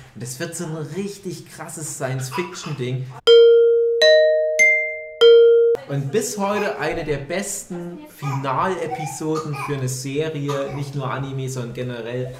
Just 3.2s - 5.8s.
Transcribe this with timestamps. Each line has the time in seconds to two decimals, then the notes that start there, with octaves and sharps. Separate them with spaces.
3.27 A#4
4.02 D#5
4.59 C7
5.21 A#4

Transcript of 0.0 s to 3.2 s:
Und das wird so ein richtig krasses Science-Fiction-Ding.